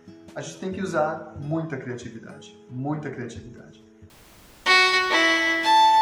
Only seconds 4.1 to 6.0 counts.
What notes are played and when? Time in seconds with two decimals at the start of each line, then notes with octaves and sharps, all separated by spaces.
4.66 F#4
5.10 E4
5.63 A5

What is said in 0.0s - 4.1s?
A gente tem que usar muita criatividade, muita criatividade.